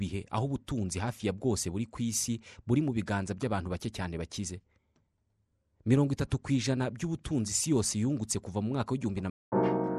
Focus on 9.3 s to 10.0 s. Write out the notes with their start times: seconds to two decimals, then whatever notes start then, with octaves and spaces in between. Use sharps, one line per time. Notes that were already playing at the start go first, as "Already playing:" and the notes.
9.52 C2 C3 F#3 A#3 D#4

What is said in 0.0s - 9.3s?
bihe aho ubutunzi hafi ya bwose buri ku isi buri mu biganza by'abantu bake cyane bakize. Mirongo itatu ku ijana by'ubutunzi isi yose yungutse kuva mu mwaka w'igihumbi na